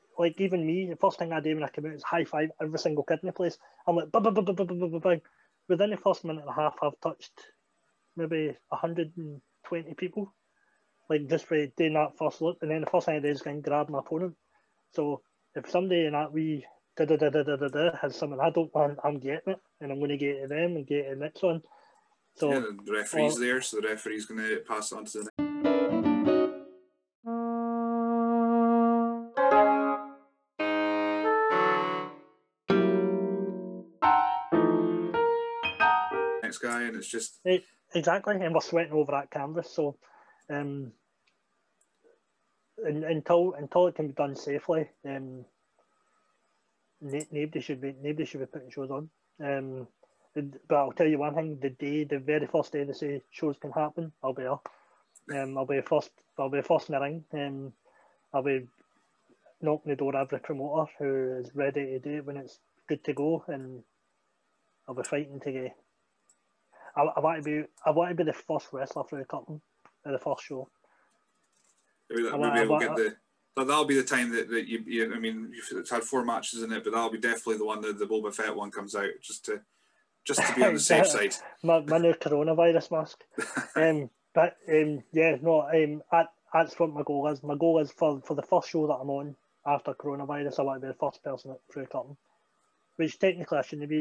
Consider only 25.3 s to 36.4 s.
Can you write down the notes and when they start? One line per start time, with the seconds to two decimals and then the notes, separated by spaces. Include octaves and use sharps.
25.39 D4
25.64 C#4 D4 A#4 B4 D5 E5
25.89 F#3 A#3 E4
26.02 F#3 G3 A#3 D4
26.25 C#4 D#4 F#4 C#5 D#5
27.26 A#3
29.37 C#4 C5
29.51 G#3 C#4 G#4
30.59 G#2 D#4
31.25 A4
31.51 D3 E3 F#3
32.70 F#3 G3 A#3 E4
34.02 F#5 G5 A5 A#5 C6 E6
34.52 E3 F3 A3 D#4
35.14 A#4
35.63 D#7 G7
35.80 F#5 A5 A#5 D#6 G6 D#7
36.11 G4 A#4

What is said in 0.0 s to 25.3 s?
like even me, the first thing I do when I come out is high five every single kid in the place. I'm like, bang, bang, bang, bang, bang, bang, bang. Within the first minute and a half, I've touched maybe 120 people. Like just for doing that first look, and then the first thing I do is go and grab my opponent. So if somebody in that wee da da da da da da, da has something I don't want, I'm getting it, and I'm going to get to them and get to the next one. So yeah, the referee's there, so the referee's going to pass it on to the